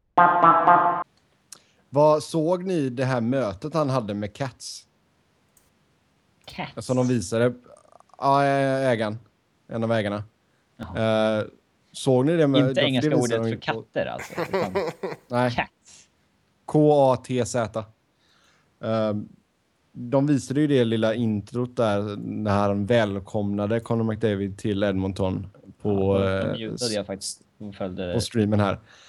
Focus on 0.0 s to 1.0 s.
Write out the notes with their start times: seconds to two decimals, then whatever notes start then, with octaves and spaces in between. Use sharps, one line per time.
0.18 F3
0.43 E3
0.67 F3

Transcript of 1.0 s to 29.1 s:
Vad såg ni det här mötet han hade med Cats? Cats? Som de visade Ja, ägaren. En av ägarna. Uh, såg ni det? Med, Inte engelska ordet för katter alltså? Utan Nej. Cats. K-A-T-Z. Uh, de visade ju det lilla introt där när han välkomnade Conor McDavid till Edmonton på, ja, följde... på streamen här.